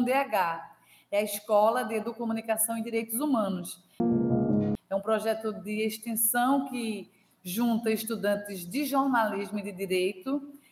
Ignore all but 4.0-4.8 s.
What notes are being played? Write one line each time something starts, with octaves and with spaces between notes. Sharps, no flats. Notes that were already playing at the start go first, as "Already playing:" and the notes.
Already playing: F3 A#3
C#2
C#2
G#2